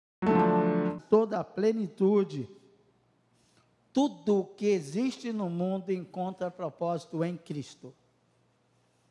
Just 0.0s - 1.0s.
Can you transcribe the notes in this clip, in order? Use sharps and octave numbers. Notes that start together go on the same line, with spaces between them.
D3 F3 F#3 A3 D4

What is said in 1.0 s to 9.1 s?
toda a plenitude. Tudo o que existe no mundo encontra propósito em Cristo.